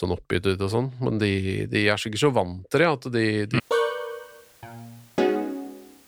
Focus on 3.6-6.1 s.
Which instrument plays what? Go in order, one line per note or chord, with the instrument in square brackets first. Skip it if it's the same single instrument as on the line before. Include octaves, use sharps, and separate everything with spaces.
[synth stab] A#4 B4 D5 C#6 F#6 G6
A#2
G#3 B3 C#4 D#4 F#4 G#4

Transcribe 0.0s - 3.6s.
sånn oppgitt ut og sånn, men de, de er sikkert så vant til det at de, de,